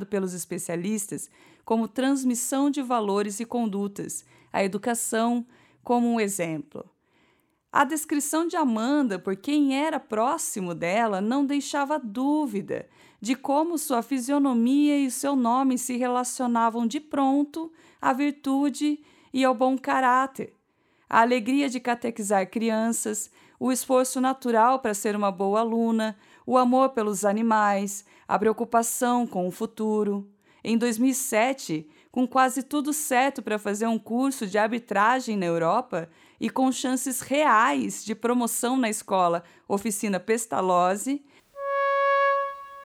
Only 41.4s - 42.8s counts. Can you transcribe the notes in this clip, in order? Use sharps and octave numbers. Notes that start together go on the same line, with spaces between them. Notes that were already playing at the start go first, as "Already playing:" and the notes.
C#5